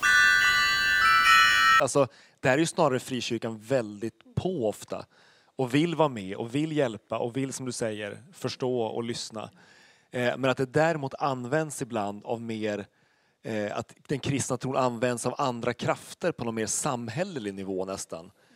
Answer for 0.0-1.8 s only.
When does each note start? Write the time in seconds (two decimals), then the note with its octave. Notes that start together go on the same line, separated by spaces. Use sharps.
0.03 D6 F#6 G6 A6 B6
0.41 D6 F#6 A6 B6 F#7
1.01 E6 D7
1.24 E6 F#6 A#6 D7 D#7 F#7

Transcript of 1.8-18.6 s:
Alltså, där är ju snarare frikyrkan väldigt på ofta och vill vara med och vill hjälpa och vill som du säger förstå och lyssna. Eh, men att det däremot används ibland av mer eh, att den kristna tron används av andra krafter på någon mer samhällelig nivå nästan.